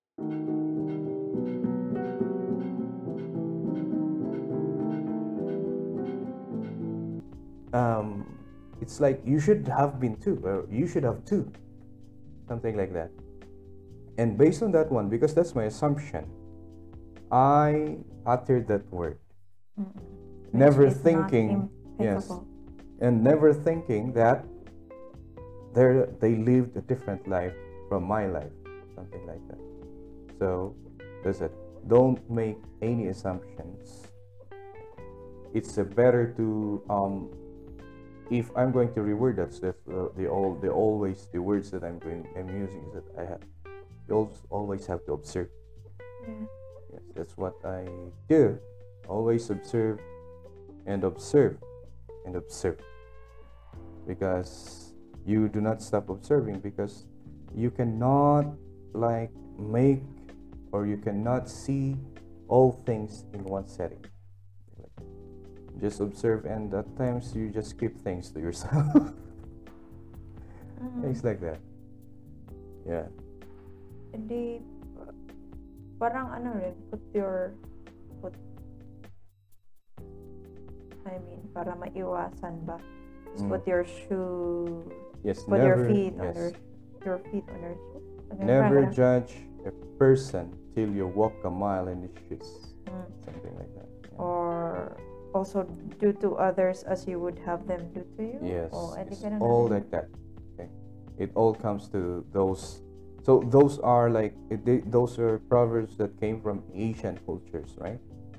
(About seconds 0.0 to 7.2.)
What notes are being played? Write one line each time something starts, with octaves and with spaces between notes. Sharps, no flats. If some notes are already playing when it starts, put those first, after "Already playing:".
D#3 A3 D#4 F#4
D#3 A3 D#4 F#4
C3 D#3 G3
C3 D#3 G3
B2 F#3 B3
B2 F#3 B3
C3 F#3 B3 F#4
C3 F#3 B3 F#4
B2 F#3 C4
B2 F#3 C4
C3 E3 A3 E4
C3 E3 A3 E4
D#3 F#3 C4 D#4
D#3 F#3 C4 D#4
C3 D#3 A3 E4
C3 D#3 A3 E4
D#3 A3 E4
D#3 A3 E4
E3 G3 B3
E3 G3 B3
B2 G3 C4 F#4
B2 G3 C4 F#4
A2 E3 A3
A2 E3 A3